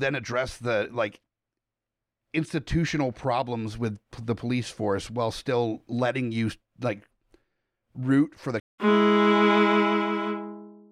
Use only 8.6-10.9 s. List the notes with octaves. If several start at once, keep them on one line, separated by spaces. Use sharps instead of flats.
G#3 E4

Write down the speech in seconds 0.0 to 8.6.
then address the like institutional problems with p- the police force while still letting you like root for the